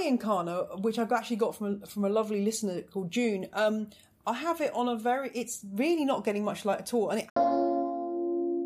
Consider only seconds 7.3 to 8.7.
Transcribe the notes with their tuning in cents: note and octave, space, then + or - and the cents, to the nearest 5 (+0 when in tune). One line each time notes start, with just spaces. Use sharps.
A#3 +0 C#4 +0 F4 -20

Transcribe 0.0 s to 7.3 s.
Incana, which I've actually got from a, from a lovely listener called June, um, I have it on a very. It's really not getting much light at all, and it